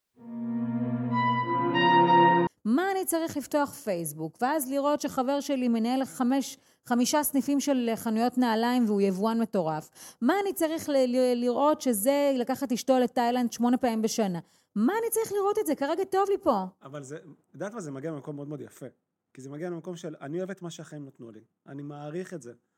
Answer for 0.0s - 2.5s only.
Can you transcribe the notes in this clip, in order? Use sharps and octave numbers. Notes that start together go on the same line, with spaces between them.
B2 A#3
B5
C#3 F3 B3
A#5
A#5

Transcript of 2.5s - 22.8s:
מה אני צריך לפתוח פייסבוק? ואז לראות שחבר שלי מנהל חמש, חמישה סניפים של חנויות נעליים והוא יבואן מטורף. מה אני צריך ל- ל- לראות שזה לקחת אשתו לתאילנד שמונה פעמים בשנה? מה אני צריך לראות את זה? כרגע טוב לי פה. אבל זה, יודעת מה? זה מגיע ממקום מאוד מאוד יפה. כי זה מגיע ממקום של, אני אוהב את מה שהחיים נתנו לי. אני מעריך את זה.